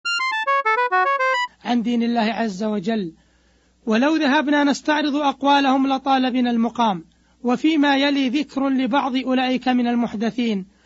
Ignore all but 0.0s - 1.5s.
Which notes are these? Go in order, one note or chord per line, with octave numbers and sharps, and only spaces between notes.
F6
C6
A5
C#5
A4
B4
F#4
C#5
C5
B5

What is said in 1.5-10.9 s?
عن دين الله عز وجل. ولو ذهبنا نستعرض أقوالهم لطال بنا المقام وفيما يلي ذكر لبعض أولئك من المحدثين